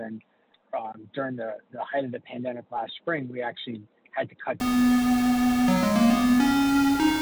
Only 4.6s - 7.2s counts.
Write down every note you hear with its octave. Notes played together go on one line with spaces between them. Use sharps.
B3
F#3
G#3
A#3
B3
C#4
D#4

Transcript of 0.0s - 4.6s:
And um, during the, the height of the pandemic last spring, we actually had to cut